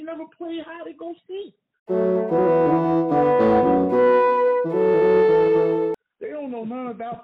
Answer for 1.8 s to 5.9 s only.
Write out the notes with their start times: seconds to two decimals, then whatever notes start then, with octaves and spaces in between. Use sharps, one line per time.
1.90 F#3 A3
2.31 E3 B3
2.38 F#3
2.47 E3
2.67 D3
2.72 E3
3.11 D3 B3
3.39 A2
3.62 E2
3.66 F#2
3.92 B2 B4
4.65 E3
4.73 F#3 A4
4.94 E3
5.01 F#3
5.28 E3
5.55 E3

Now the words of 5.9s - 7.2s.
They don't know none about